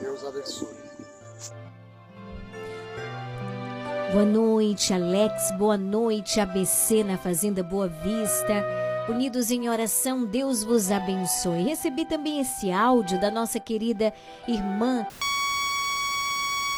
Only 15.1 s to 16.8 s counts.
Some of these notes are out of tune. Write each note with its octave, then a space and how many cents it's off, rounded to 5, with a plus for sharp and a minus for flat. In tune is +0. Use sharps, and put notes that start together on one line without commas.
C#6 +20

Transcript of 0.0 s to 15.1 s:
Deus abençoe. Boa noite, Alex. Boa noite, ABC na Fazenda Boa Vista. Unidos em oração, Deus vos abençoe. Recebi também esse áudio da nossa querida irmã